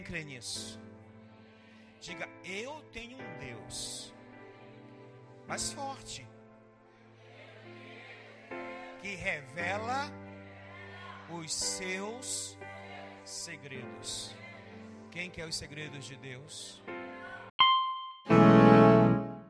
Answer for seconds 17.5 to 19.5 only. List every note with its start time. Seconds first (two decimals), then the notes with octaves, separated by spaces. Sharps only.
17.60 C6
18.30 B1 E3 G#3 A3 C#4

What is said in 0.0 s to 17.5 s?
crê nisso? Diga, eu tenho um Deus mais forte que revela os seus segredos. Quem quer os segredos de Deus?